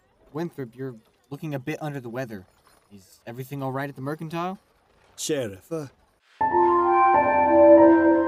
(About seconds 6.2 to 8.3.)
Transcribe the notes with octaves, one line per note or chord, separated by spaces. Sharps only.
A5
F4 A#5
G5
D5 A5
E4
C5 A#5
C5